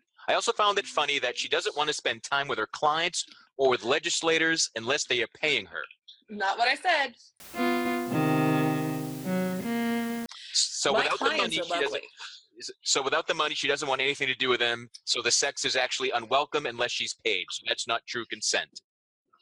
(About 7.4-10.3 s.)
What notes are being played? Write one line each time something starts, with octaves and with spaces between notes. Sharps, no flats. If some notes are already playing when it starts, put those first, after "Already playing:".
B3 F4
C3 D#3
F#3
A#3